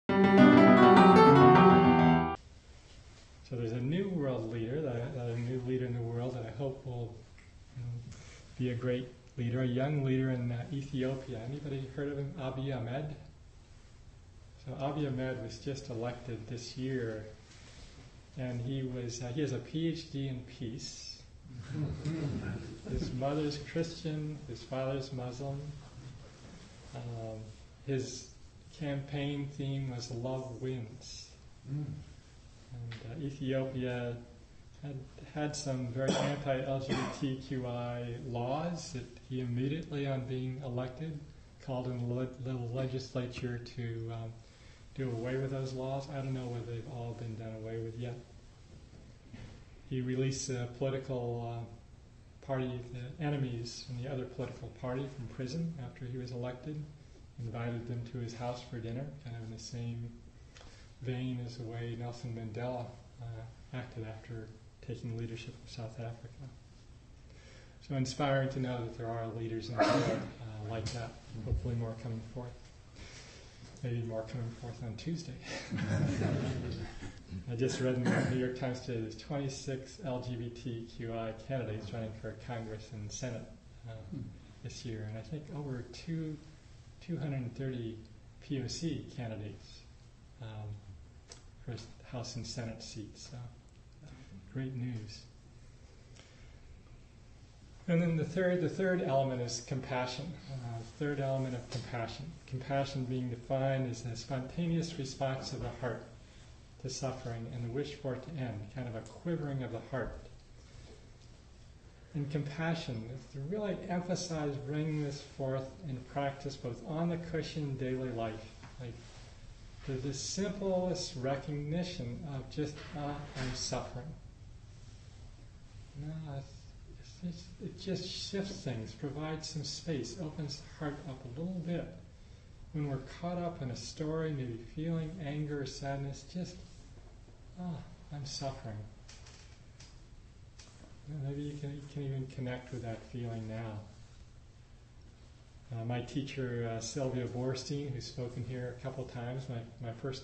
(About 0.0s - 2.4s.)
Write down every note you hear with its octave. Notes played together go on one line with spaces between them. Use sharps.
G3
G3
B2 D4
G3 E4
B2
F#4
G3
F#3 G4
E2 A4
C#3
F#4
E2
F#3 G4
E2
E2
E2